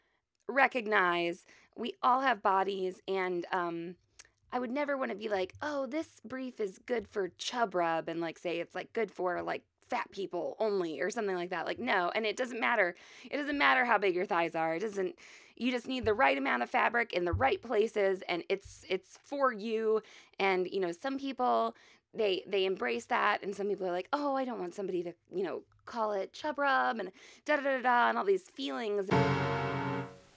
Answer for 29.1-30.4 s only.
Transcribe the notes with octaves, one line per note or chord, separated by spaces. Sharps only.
C2 F#2 C#3 A4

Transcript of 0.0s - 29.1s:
recognize we all have bodies and um I would never want to be like, oh, this brief is good for chub rub and like say it's like good for like fat people only or something like that. Like, no. And it doesn't matter. It doesn't matter how big your thighs are. It doesn't, you just need the right amount of fabric in the right places and it's, it's for you. And, you know, some people, they, they embrace that. And some people are like, oh, I don't want somebody to, you know, call it chub rub and da da da da and all these feelings